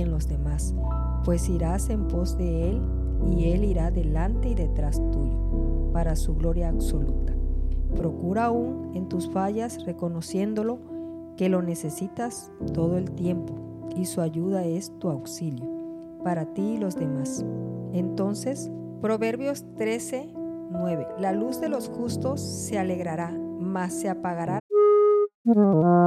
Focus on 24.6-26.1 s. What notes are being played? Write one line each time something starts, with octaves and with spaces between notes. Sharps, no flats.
G#4
A#3
G#3
G3
D#3
F3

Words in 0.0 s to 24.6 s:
en los demás, pues irás en pos de él y él irá delante y detrás tuyo, para su gloria absoluta. Procura aún en tus fallas reconociéndolo que lo necesitas todo el tiempo y su ayuda es tu auxilio para ti y los demás. Entonces, Proverbios 13, 9. La luz de los justos se alegrará, mas se apagará